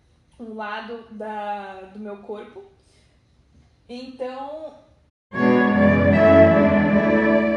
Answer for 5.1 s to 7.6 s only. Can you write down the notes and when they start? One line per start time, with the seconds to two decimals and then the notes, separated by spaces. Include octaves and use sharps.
5.33 B2 G#3 B3 D4 C#5
5.73 F#2 C#3 E3 G#3 D5
6.12 F#2 E3 A3 C#4 E4 E5
6.51 E2 D3 G#3 D4 D5
6.90 D2 D3 A3 E4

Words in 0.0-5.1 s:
um lado da, do meu corpo. Então,